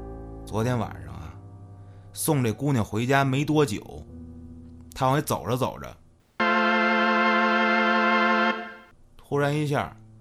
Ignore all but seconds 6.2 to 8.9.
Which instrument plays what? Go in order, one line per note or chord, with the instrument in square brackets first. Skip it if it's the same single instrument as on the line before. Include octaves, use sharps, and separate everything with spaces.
[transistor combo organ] A3 F4 C5